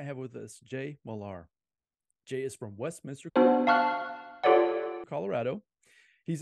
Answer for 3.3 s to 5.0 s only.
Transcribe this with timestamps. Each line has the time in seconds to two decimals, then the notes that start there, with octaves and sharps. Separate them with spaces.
3.36 B3 D4 F#4 C5
3.67 F5 A5 C#6 F6 F#6
4.44 F4 G4 A4 C#5 D5 F#5